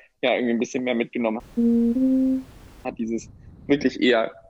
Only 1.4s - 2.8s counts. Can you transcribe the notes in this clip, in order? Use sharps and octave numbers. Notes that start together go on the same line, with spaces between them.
A#3
C4